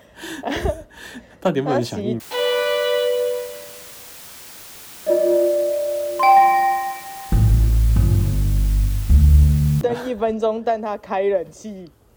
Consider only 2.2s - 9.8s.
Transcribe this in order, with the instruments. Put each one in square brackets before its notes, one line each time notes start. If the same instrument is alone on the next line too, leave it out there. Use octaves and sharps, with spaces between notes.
[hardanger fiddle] B4 D5
[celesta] F4 D5 D#5
[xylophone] G5 C6
[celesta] A#6
[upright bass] A1
G1
D2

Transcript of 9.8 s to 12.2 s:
他熄灯一分钟，但他开冷气